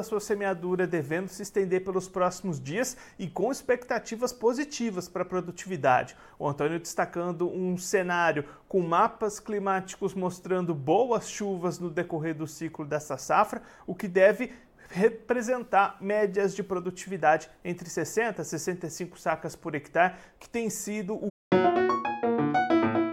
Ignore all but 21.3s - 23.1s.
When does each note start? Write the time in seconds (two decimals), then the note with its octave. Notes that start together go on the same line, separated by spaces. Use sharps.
21.52 F#3
21.64 F4
21.76 F#4
21.89 C#6
22.05 G#5
22.23 A#3
22.38 D3
22.54 F#5
22.70 E4
22.83 A2
22.95 E4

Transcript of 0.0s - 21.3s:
sua semeadura, devendo se estender pelos próximos dias e com expectativas positivas para a produtividade. O Antônio destacando um cenário com mapas climáticos mostrando boas chuvas no decorrer do ciclo dessa safra, o que deve representar médias de produtividade entre 60 e 65 sacas por hectare, que tem sido o